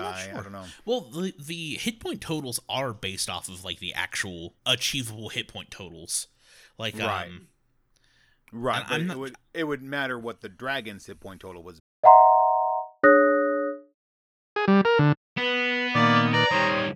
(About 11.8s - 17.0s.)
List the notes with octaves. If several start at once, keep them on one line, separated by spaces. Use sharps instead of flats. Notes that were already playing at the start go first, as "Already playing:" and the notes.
D#5 E5 F#5 A#5 C6
D4 G#4 C#5 D#6 F#6 A#6
G#4
G3
A#4
D3
B3 B4
A#2 D#3 A#3 D5
B4 D5 A#5
D#3 G3 C5 C#5 D#6